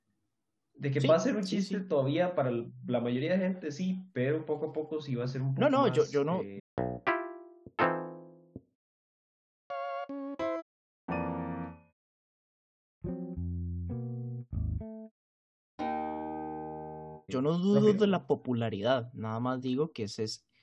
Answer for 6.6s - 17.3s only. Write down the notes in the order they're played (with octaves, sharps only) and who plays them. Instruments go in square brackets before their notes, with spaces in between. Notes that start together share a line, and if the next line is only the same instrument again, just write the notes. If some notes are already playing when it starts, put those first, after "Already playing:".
[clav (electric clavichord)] B1
E4 F4 G4
E3 C4 D#4 F4 A4
[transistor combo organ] C#5 F5
C#4
[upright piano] E4 [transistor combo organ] C5
[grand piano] F2 E3 A#3 D5 D#7
[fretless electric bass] F3 F#3 C4
F2
B2 A#3 B3
D1 G#1 D#2
A3
[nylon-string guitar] D#2 D#3 D#4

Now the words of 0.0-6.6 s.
De que va a ser un chiste todavía para la mayoría de gente, sí, pero poco a poco sí va a ser un poco No, no, yo, yo no, eh,